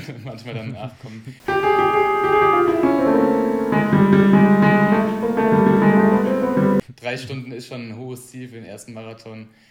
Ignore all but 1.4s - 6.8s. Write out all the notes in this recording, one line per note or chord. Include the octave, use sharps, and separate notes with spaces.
G4
G#4
G4
G#4
G4
G#4
G4
F4
E4
C#4
C4
A3
A#3
G#3
G3
G3
G#3
G#3
A3
A#3
A3
G3
G3
G#3
A3
B3
C4
B3
G3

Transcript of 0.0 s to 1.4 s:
Manchmal dann, ach komm,